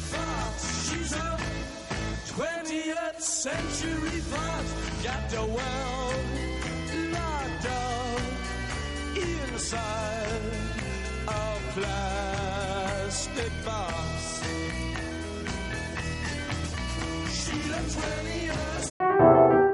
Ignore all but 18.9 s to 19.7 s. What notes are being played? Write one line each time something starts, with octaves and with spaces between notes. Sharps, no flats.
F#4
G4
E2 C3 E3 A4
A4
G4